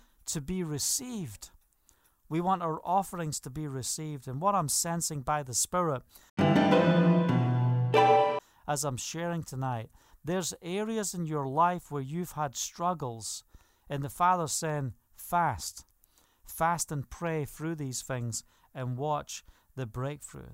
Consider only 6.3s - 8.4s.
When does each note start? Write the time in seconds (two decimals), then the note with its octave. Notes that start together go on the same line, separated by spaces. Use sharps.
6.39 G2 D3 E3
6.56 G3 A3 D4 D#4
6.71 E3 F3 B4 C5 D#5
7.29 B2
7.94 A4 D5 G5 B5